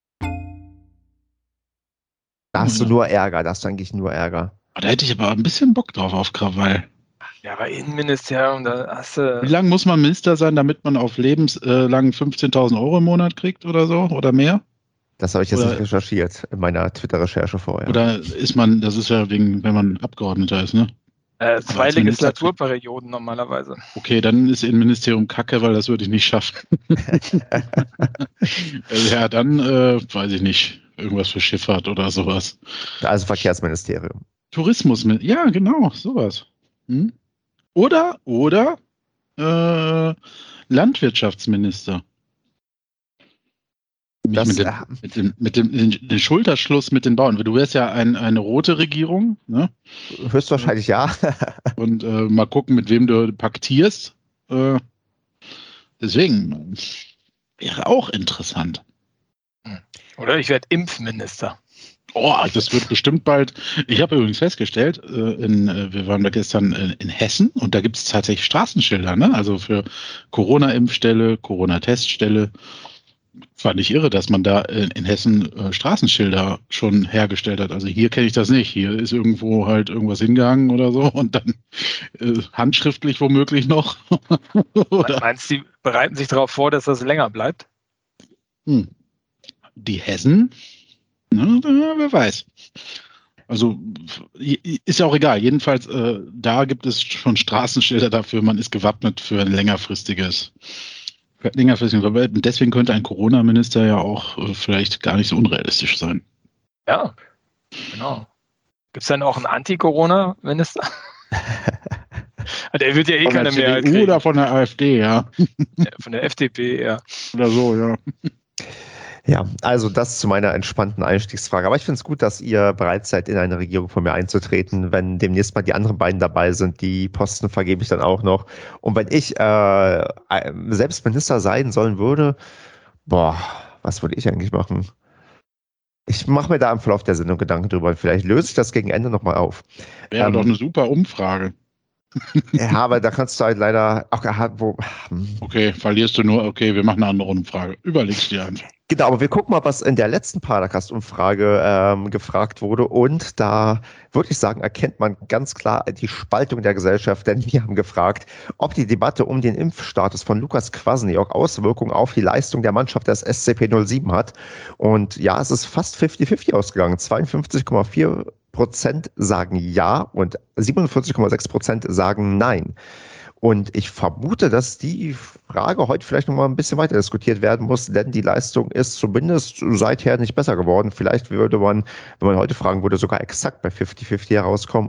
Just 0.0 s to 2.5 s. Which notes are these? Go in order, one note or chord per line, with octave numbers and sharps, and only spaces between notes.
A#1 F2 D4 F5 D#7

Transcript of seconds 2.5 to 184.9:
da hast du nur Ärger, da hast du eigentlich nur Ärger. Da hätte ich aber ein bisschen Bock drauf auf Krawall. Ja, aber Innenministerium, da hast du. Wie lange muss man Minister sein, damit man auf lebenslang 15.000 Euro im Monat kriegt oder so oder mehr? Das habe ich jetzt oder, nicht recherchiert in meiner Twitter-Recherche vorher. Oder ist man, das ist ja wegen, wenn man Abgeordneter ist, ne? Äh, zwei Legislaturperioden normalerweise. Okay, dann ist Innenministerium kacke, weil das würde ich nicht schaffen. ja, dann äh, weiß ich nicht. Irgendwas für Schifffahrt oder sowas. Also Verkehrsministerium. Tourismus, ja, genau, sowas. Hm? Oder, oder äh, Landwirtschaftsminister. Das, mit, dem, äh, mit, dem, mit dem, den, den, Schulterschluss mit den Bauern. Du wärst ja ein, eine rote Regierung. Ne? Höchstwahrscheinlich ja. Und äh, mal gucken, mit wem du paktierst. Äh, deswegen wäre auch interessant. Oder ich werde Impfminister. Oh, das wird bestimmt bald. Ich habe übrigens festgestellt, äh, in, äh, wir waren da gestern in Hessen und da gibt es tatsächlich Straßenschilder, ne? Also für Corona-Impfstelle, Corona-Teststelle. Fand ich irre, dass man da in Hessen äh, Straßenschilder schon hergestellt hat. Also hier kenne ich das nicht. Hier ist irgendwo halt irgendwas hingegangen oder so und dann äh, handschriftlich womöglich noch. Meinst du, die bereiten sich darauf vor, dass das länger bleibt? Hm. Die Hessen Ne, wer weiß. Also ist ja auch egal. Jedenfalls, äh, da gibt es schon Straßenschilder dafür, man ist gewappnet für ein längerfristiges, längerfristiges Verwalten. Deswegen könnte ein Corona-Minister ja auch äh, vielleicht gar nicht so unrealistisch sein. Ja, genau. Gibt es dann auch einen Anti-Corona-Minister? der wird ja eh von keine mehr. Oder von der AfD, ja. Von der FDP, ja. Oder so, ja. Ja, also das zu meiner entspannten Einstiegsfrage. Aber ich finde es gut, dass ihr bereit seid, in eine Regierung von mir einzutreten. Wenn demnächst mal die anderen beiden dabei sind, die Posten vergebe ich dann auch noch. Und wenn ich äh, selbst Minister sein sollen würde, boah, was würde ich eigentlich machen? Ich mache mir da im Verlauf der Sendung Gedanken drüber. Vielleicht löse ich das gegen Ende nochmal auf. Wäre ähm, doch eine super Umfrage. Ja, aber da kannst du halt leider. Ach, wo, hm. okay, verlierst du nur. Okay, wir machen eine andere Umfrage. Überlegst dir einfach. Genau, aber wir gucken mal, was in der letzten Paracast-Umfrage ähm, gefragt wurde. Und da würde ich sagen, erkennt man ganz klar die Spaltung der Gesellschaft, denn wir haben gefragt, ob die Debatte um den Impfstatus von Lukas Kwasniok Auswirkungen auf die Leistung der Mannschaft des SCP-07 hat. Und ja, es ist fast 50-50 ausgegangen. 52,4 Prozent sagen ja und 47,6 Prozent sagen nein. Und ich vermute, dass die Frage heute vielleicht noch mal ein bisschen weiter diskutiert werden muss, denn die Leistung ist zumindest seither nicht besser geworden. Vielleicht würde man, wenn man heute fragen würde, sogar exakt bei 50-50 herauskommen.